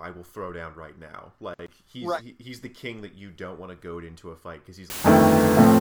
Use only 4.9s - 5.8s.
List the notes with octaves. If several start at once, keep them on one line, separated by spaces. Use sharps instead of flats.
G1 F2 D#3 A3
A2 F3 A3 C4